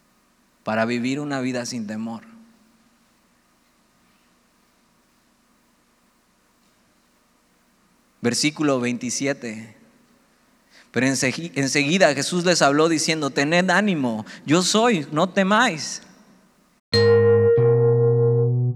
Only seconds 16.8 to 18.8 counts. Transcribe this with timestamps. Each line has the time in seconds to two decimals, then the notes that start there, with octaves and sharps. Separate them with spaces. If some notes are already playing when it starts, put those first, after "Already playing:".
16.94 G#2 A#4
17.57 B2